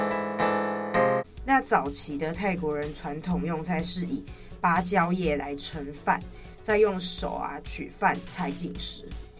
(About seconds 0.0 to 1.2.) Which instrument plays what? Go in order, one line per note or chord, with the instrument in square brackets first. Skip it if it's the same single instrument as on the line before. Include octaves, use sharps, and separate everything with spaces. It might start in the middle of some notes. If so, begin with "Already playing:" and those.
Already playing: [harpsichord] G#2 E3 A3 D4
E4
G#2 E3 A3 D4
C3 F3 G#3